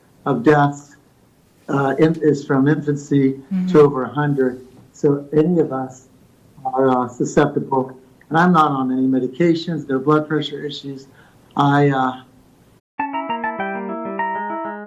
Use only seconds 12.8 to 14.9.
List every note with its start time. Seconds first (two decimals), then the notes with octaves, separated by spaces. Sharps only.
12.99 C#4 A5
13.13 E4 A#5
13.29 A#3 A#5
13.44 E4 A5
13.59 G3 G5
13.75 A#3
13.89 E4
14.05 G3
14.19 E4 A#5
14.35 G#3
14.50 E4
14.65 G#3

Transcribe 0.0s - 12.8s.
of deaths uh, in, is from infancy mm-hmm. to over 100. So any of us are uh, susceptible. And I'm not on any medications, no blood pressure issues. I, uh,